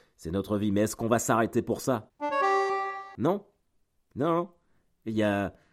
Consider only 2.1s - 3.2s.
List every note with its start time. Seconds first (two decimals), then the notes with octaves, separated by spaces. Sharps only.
2.21 D4
2.31 C#5
2.41 G4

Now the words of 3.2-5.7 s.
Non, non? Il y a,